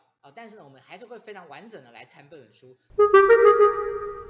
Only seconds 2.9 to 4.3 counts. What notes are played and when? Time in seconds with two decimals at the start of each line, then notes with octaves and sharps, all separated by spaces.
2.99 G#4
3.13 G4
3.29 A#4
3.45 G#4
3.60 G#4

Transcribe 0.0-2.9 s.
啊，但是呢，我们还是会非常完整的来谈这本书。